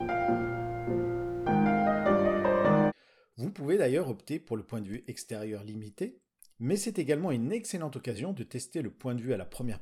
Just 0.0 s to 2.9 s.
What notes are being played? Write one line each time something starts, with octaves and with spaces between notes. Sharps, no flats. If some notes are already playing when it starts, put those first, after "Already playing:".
Already playing: A#2 F3 G5
F5
A#2 F3
A#2 F3
G#2 D#3 G5
F5
D#5
G2 F3 D5
D#5
C5
G#2 D#3 D5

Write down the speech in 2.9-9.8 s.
Vous pouvez d'ailleurs opter pour le point de vue extérieur limité, mais c'est également une excellente occasion de tester le point de vue à la première